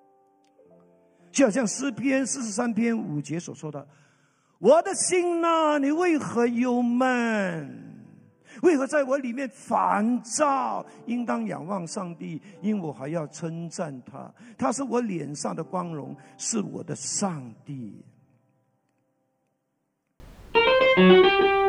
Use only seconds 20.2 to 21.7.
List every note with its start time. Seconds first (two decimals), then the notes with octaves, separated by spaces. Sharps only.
20.55 A#4
20.67 C5
20.81 C5
20.97 F#3
21.10 F#4
21.24 G4
21.41 G4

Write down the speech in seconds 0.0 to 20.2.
就好像诗篇四十三篇五节所说的：“我的心呐，你为何忧闷？为何在我里面烦躁？应当仰望上帝，因我还要称赞他。他是我脸上的光荣，是我的上帝。”